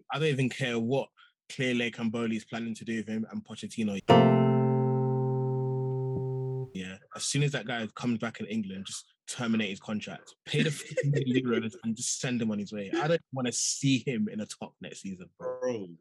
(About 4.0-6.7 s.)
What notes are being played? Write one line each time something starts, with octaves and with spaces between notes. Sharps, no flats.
C3 F3 A3 A#3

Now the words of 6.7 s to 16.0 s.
Yeah, as soon as that guy comes back in England, just terminate his contract, pay the 50 million euros, and just send him on his way. I don't want to see him in a top next season, bro. bro.